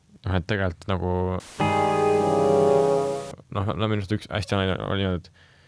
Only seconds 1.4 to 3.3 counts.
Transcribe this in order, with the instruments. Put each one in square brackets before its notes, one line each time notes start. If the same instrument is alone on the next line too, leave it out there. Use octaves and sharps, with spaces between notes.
[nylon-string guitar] G2 D#3 [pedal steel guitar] G3 G#4 [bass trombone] G#3
[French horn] C#3 [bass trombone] E3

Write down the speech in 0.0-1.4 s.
noh, et tegelikult nagu